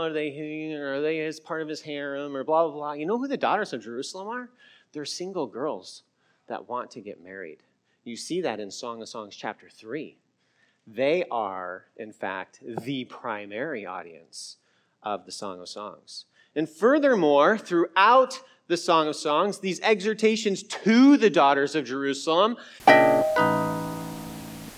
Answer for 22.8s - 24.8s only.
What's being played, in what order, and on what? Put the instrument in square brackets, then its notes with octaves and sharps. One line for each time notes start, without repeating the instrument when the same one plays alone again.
[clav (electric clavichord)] A#2 C#3 D4 [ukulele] D#5 E5 G5
[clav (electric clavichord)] A1 D#4 B4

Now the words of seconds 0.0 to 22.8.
are they are they as part of his harem or blah blah blah. You know who the daughters of Jerusalem are? They're single girls that want to get married. You see that in Song of Songs chapter 3. They are, in fact, the primary audience of the Song of Songs. And furthermore, throughout the Song of Songs, these exhortations to the daughters of Jerusalem